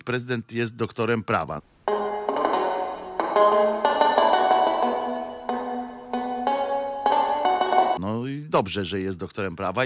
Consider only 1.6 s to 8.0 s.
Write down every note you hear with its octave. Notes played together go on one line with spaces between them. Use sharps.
G#3
C#3
D3
E3
F#3
E3
G#3
A3
D4
D4
E4
F#4
E4
E4
B3
B3
B3
C#4
C#4
D4
F#4
F#4
F#4
E4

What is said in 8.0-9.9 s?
No i dobrze, że jest doktorem prawa.